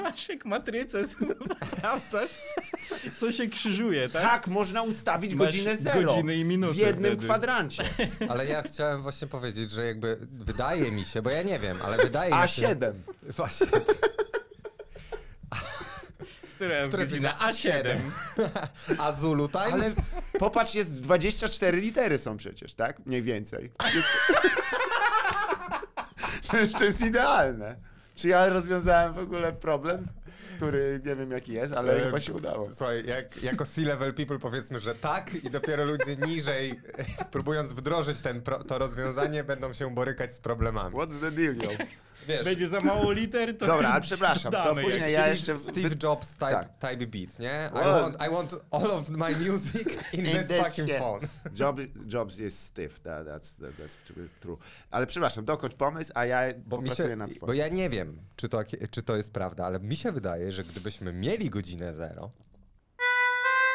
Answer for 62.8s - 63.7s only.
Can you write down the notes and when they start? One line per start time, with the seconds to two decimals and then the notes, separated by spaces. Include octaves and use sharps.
63.00 B4
63.44 C5